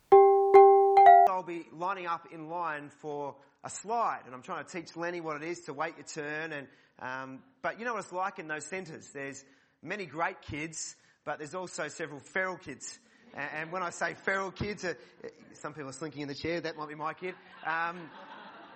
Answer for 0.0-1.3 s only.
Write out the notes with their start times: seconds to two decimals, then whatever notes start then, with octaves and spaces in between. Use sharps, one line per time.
0.12 G4 G5
0.54 G4 G5
0.97 G5
1.06 F5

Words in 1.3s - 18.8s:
I'll be lining up in line for a slide and I'm trying to teach Lenny what it is to wait your turn and, um, but you know what it's like in those centres? There's many great kids, but there's also several feral kids. And, when I say feral kids, uh, some people are slinking in the chair, that might be my kid. Um,